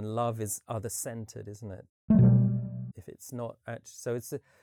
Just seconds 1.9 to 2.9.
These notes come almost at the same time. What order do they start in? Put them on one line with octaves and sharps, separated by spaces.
A3 F#3 B2 G3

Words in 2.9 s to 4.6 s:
If it's not actually, so it's the,